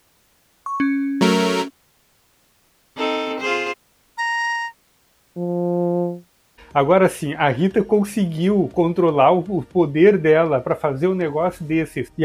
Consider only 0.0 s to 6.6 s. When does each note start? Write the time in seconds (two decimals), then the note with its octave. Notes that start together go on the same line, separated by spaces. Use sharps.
0.66 C#6
0.80 C#4
1.21 F#3 A3 A#4
2.97 C4 D#4 A4
3.40 F4 G#4 C5
4.18 A#5
5.37 F3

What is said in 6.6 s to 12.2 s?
Agora sim, a Rita conseguiu controlar o poder dela pra fazer um negócio desses e